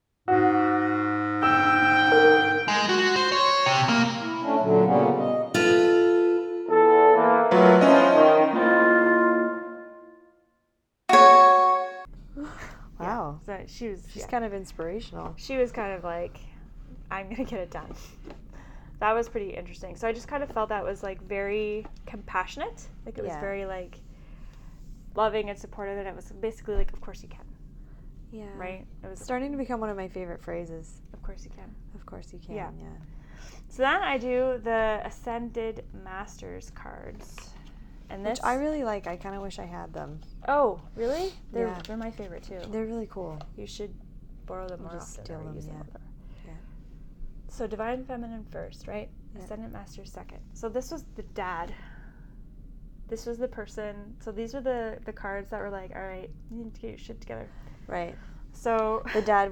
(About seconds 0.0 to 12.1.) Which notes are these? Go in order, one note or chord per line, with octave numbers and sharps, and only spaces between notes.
G#2 F#4
G5 E6
A#4
G#3
F#4
C5
C#5
C3
A#3
E4
A3 C#4 D4
A#2 D3 F#3
A#2 C#3 G3 A#3 B3 C#4
D#5
F4 A4 B4
E2 A4
E3 A#3
F#3 A3 B3 F4 A#4 B4
E3 F3 C#4 D#5
D#3
A#3 E4 F4 D#5
F#4 C#5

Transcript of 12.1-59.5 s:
Yeah. wow. So she was She's yeah. kind of inspirational. she was kind of like, I'm gonna get it done. That was pretty interesting. So I just kind of felt that was like very compassionate. Like it was very like loving and supportive, and it was basically like, of course you can, Yeah. right? It was starting to become one of my favorite phrases. of course you can. Of course you can. Yeah. Yeah. So then I do the Ascended Masters cards. And Which this I really like. I kind of wish I had them. Oh, really? They're Yeah. they're my favorite too. They're really cool. you should borrow them Or more often steal them, use them yeah. more. Yeah. So divine feminine first, right? Yeah. Ascended master second. So this was the dad. This was the person. So these are the the cards that were like, all right, you need to get your shit together. Right. So The dad.